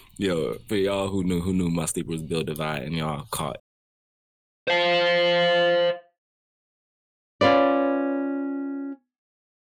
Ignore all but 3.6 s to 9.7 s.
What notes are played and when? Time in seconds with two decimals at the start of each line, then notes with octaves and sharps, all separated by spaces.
4.68 C5 F5
7.41 C#4 F4 B4 D5